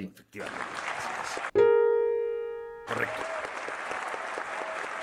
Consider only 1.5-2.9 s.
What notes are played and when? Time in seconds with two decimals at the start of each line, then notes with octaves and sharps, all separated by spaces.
1.55 G#4 A#4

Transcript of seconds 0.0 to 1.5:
Efectivamente. Así es.